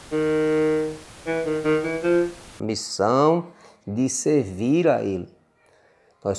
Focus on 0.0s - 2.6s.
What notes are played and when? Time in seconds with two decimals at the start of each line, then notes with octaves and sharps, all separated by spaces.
0.12 D#3
1.27 E3
1.46 D#3
1.65 D#3
1.84 E3
2.03 F3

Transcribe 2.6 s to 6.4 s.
missão de servir a Ele. Nós